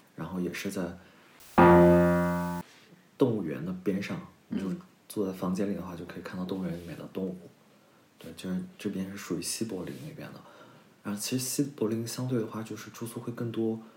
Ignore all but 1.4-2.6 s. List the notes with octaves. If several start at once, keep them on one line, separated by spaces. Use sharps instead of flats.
F2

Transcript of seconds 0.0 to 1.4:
然后也是在